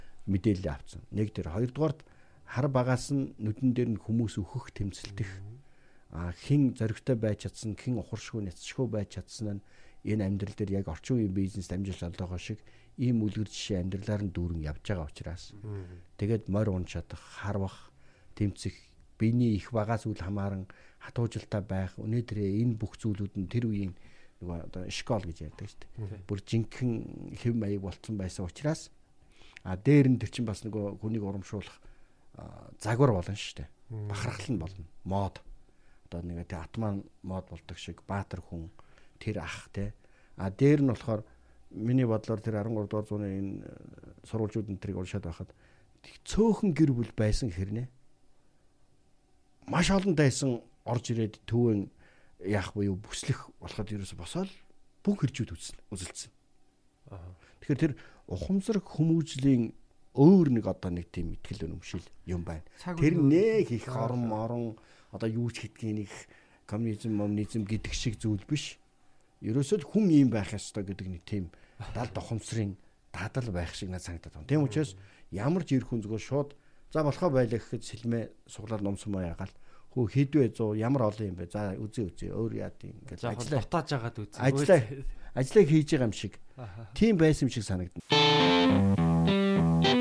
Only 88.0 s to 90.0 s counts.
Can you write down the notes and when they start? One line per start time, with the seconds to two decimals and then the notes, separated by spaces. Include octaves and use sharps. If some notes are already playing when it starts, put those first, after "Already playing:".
88.12 D#3 A4
88.40 C4
88.70 G2
88.98 E2
89.27 G3
89.56 E2
89.84 B3 G4